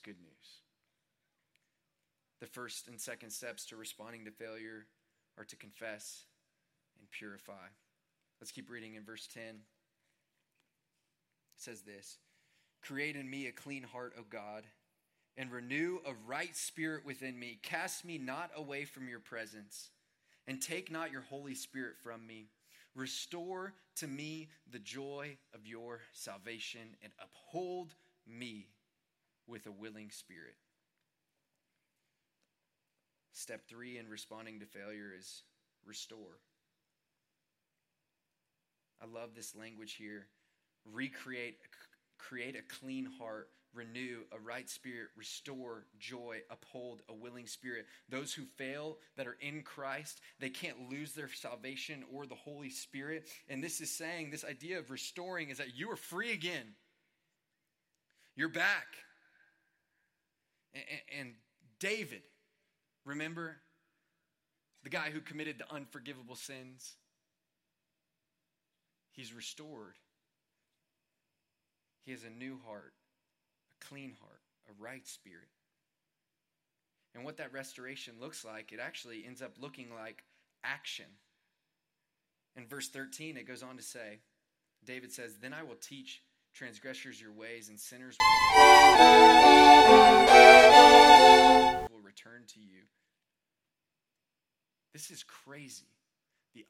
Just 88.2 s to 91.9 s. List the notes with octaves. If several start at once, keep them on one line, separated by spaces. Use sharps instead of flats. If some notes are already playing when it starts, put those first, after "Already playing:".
Already playing: A5 C6
D4 F#4 A4 G5 B5
B3 E4 A4 F#5 A5
D4 F#4 A4
A3 C4 G4
B3 F#4 A4 E5 G5
B3 D4 A4 F#5 A5
C4 F#4 A4